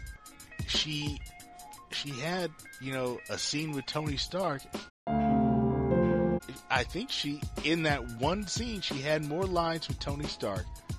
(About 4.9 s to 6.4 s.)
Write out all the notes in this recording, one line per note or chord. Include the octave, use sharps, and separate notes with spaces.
D2 F5
C3
G3
D2
F3 C5
A#3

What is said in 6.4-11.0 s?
I think she in that one scene she had more lines with Tony Stark